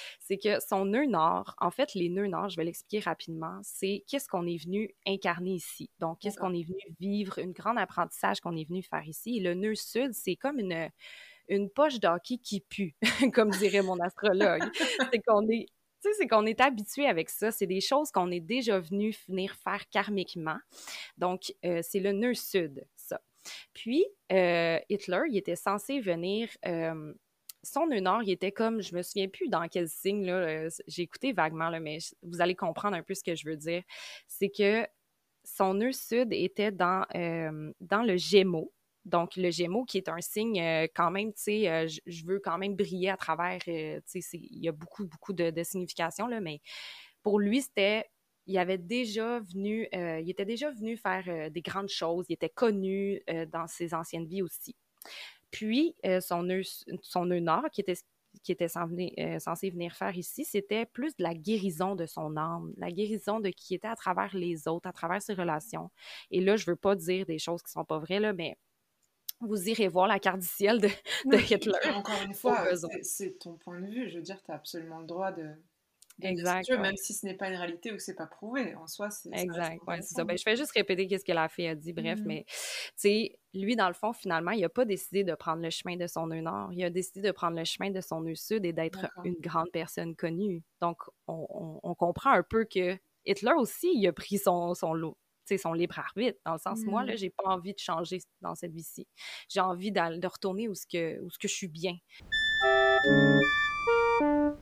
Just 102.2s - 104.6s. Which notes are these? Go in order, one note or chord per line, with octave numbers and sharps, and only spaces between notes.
A6
G4 E5
D3 G#3 C#4
D6
A#4
D4